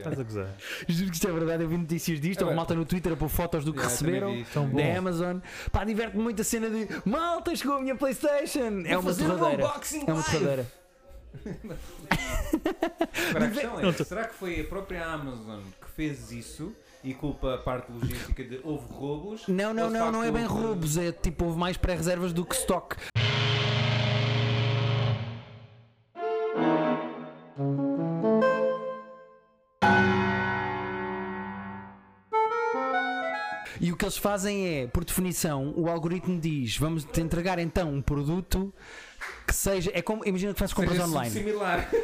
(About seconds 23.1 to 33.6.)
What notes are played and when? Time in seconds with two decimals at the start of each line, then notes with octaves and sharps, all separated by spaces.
23.16 A#2 G#3
26.17 F4 A4
26.56 D#3 E3 B3 C#4 E4 G#4
27.58 C#3
27.77 C#4
27.97 E3
28.23 A3
28.41 C5
29.82 B1 G2 F#3 G#5 F#6
32.33 A4
32.50 A#4
32.74 C4
32.93 F#5
33.22 E5
33.33 G#5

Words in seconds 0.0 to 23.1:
yeah. Estás a gozar. Juro que isto é verdade, eu vi notícias disto. É Houve bem. malta no Twitter a pôr fotos do que Yeah, também receberam. Da Amazon, pá, diverte-me muito a cena de malta, chegou a minha Playstation. É uma fazer um torradeira. unboxing É uma torradeira. É, será que foi a própria Amazon que fez isso e culpa a parte logística de houve roubos? Não, não, não, não é bem roubos, é tipo, houve mais pré-reservas do que stock.